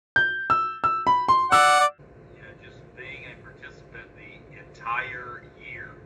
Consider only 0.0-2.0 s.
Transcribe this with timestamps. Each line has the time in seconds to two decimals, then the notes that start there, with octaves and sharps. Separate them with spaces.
0.16 G6
0.50 E6
0.84 E6
1.07 B5
1.28 C6
1.51 D5 F#5 E6
1.80 D5